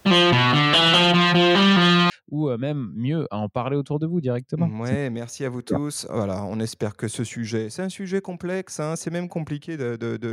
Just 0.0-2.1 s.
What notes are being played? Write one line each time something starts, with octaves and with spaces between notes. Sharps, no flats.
G3
F3
B2
D3
E3
F3
F3
F3
G3
F3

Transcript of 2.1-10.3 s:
ou même mieux à en parler autour de vous directement. Ouais, merci à vous tous. Voilà, on espère que ce sujet, c'est un sujet complexe, hein, c'est même compliqué de,